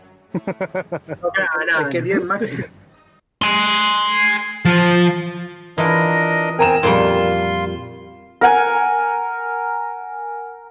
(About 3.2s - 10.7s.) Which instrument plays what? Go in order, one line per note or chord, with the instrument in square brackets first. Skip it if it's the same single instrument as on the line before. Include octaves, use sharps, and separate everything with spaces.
[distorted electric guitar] G#5 C6
F3
[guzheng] E3 F4 [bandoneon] D4 A#4 D#5
[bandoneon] C4 G#5 [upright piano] A#4 A#5 E7
[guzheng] F2 A#2 G3 [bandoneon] F4 C6 [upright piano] A#4
[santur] A#4 F#5 G#5